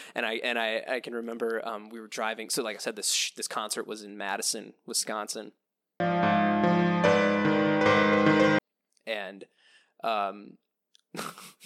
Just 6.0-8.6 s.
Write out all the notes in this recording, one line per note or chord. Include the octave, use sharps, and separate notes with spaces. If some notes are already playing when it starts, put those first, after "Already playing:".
Already playing: G#2 F3 D5 F5
G#2
F3
G#2 B4 D5
D#3
B4
G#2 C5
B4
D#3
C5